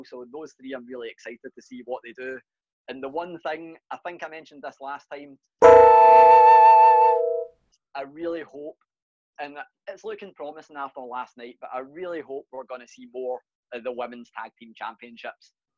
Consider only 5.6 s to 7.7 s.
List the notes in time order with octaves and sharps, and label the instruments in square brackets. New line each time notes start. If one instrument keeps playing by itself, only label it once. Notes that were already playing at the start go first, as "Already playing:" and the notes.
[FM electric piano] A#4 B4 E5 [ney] A5